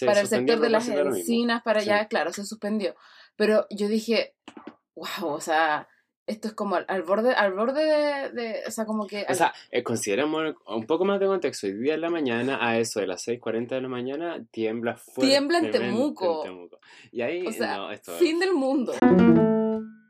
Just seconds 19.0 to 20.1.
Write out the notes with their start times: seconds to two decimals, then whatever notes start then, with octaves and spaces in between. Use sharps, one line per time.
19.02 B3
19.10 F#3
19.19 A#3
19.27 E3
19.35 A3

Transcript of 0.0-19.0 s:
para el sector de las encinas, para Sí. allá, claro, se suspendió. Pero yo dije, wow, o sea, esto es como al, al borde, al borde de, de- o sea, como que... O sea, eh, consideramos un poco más de contexto. Hoy día en la mañana, a eso de las 6.40 de la mañana, tiembla fuerte. Tiembla en Temuco. Y ahí, o sea, no, esto fin del mundo.